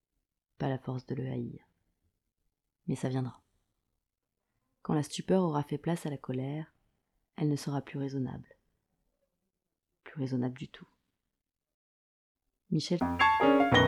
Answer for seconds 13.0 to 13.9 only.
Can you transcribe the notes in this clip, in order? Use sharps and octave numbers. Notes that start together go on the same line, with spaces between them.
F2
A5 C#6 G#6 C7 C#7 F7
C#4 D4 G#4 A#4
F5
B1 F#2 D#3 B4 A#6 G7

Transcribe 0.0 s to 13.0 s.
pas la force de le haïr. Mais ça viendra. Quand la stupeur aura fait place à la colère, elle ne sera plus raisonnable. Plus raisonnable du tout. Michel